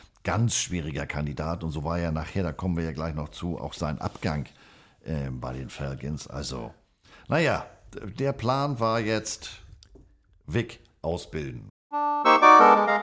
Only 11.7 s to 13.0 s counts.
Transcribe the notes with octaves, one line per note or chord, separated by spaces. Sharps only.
D4
A#3 D#4 G4 C5 C#6 E6
D#4 F#4 D5 D6
G#3 B3 D4 A4 A#4
G#3
G#3 F5 A#5